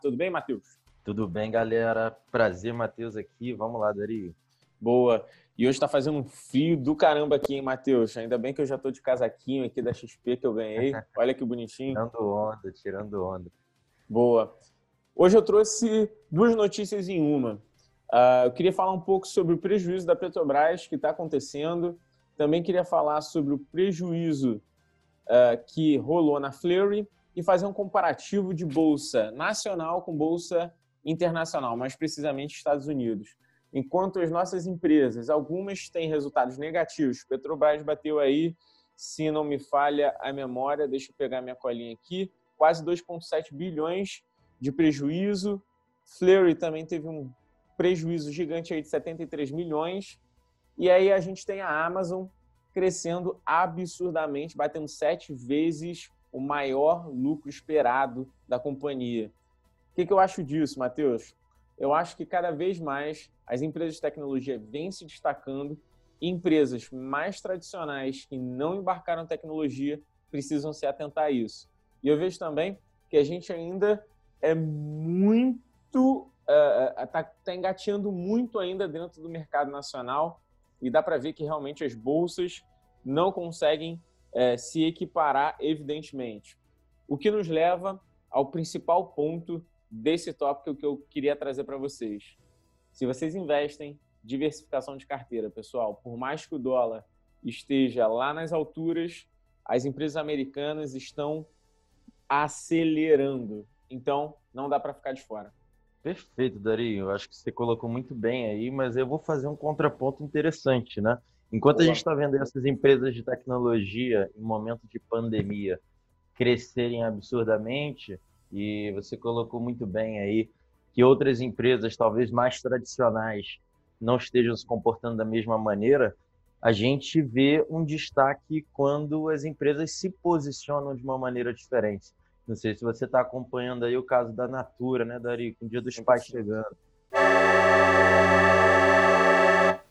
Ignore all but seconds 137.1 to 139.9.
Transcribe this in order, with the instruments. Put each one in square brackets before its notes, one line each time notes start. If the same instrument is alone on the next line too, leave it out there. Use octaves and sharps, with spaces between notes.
[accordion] F#2 G4 C#5 D5 E5 A5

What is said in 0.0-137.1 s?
Tudo bem, Matheus? Tudo bem, galera. Prazer, Matheus, aqui. Vamos lá, Dari. Boa. E hoje está fazendo um frio do caramba aqui, hein, Matheus? Ainda bem que eu já estou de casaquinho aqui da XP que eu ganhei. Olha que bonitinho. tirando onda, tirando onda. Boa. Hoje eu trouxe duas notícias em uma. Uh, eu queria falar um pouco sobre o prejuízo da Petrobras que está acontecendo. Também queria falar sobre o prejuízo uh, que rolou na Fleury e fazer um comparativo de bolsa nacional com bolsa internacional, mais precisamente Estados Unidos. Enquanto as nossas empresas, algumas têm resultados negativos, Petrobras bateu aí, se não me falha a memória, deixa eu pegar minha colinha aqui, quase 2,7 bilhões de prejuízo. Fleury também teve um prejuízo gigante aí de 73 milhões. E aí a gente tem a Amazon crescendo absurdamente, batendo sete vezes o maior lucro esperado da companhia. O que, que eu acho disso, Matheus? Eu acho que cada vez mais as empresas de tecnologia vêm se destacando e empresas mais tradicionais que não embarcaram tecnologia precisam se atentar a isso. E eu vejo também que a gente ainda é muito está uh, tá, tá engateando muito ainda dentro do mercado nacional e dá para ver que realmente as bolsas não conseguem uh, se equiparar, evidentemente. O que nos leva ao principal ponto desse tópico que eu queria trazer para vocês. Se vocês investem, diversificação de carteira, pessoal, por mais que o dólar esteja lá nas alturas, as empresas americanas estão acelerando. Então, não dá para ficar de fora. Perfeito, Dario. Eu acho que você colocou muito bem aí, mas eu vou fazer um contraponto interessante, né? Enquanto Boa. a gente está vendo essas empresas de tecnologia em momento de pandemia crescerem absurdamente, e você colocou muito bem aí que outras empresas, talvez mais tradicionais, não estejam se comportando da mesma maneira, a gente vê um destaque quando as empresas se posicionam de uma maneira diferente. Não sei se você está acompanhando aí o caso da Natura, né, Dari? Com o Dia dos Pais chegando.